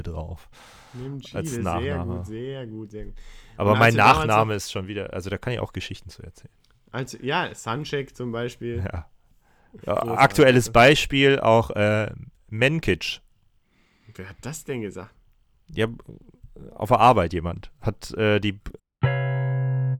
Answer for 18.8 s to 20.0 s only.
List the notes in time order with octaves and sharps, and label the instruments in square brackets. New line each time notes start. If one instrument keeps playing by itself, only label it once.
[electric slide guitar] C3 B4 C#5 F5